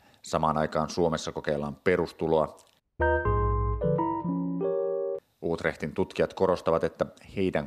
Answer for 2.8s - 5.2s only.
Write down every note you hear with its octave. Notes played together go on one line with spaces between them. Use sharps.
D#2 F4 B4 D#5 A#5 G6
A#1 G#2 G#4 C6
D3 F3 A4 B4 D5
E4 A#5 B5
F3 C#4
G4 A#4 C#5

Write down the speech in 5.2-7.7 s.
Utrechtin tutkijat korostavat, että heidän